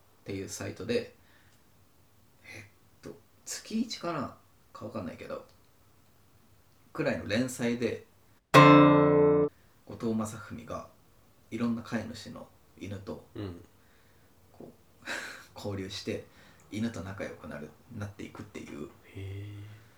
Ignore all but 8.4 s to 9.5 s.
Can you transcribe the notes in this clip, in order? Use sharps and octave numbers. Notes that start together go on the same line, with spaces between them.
F2 D3 C5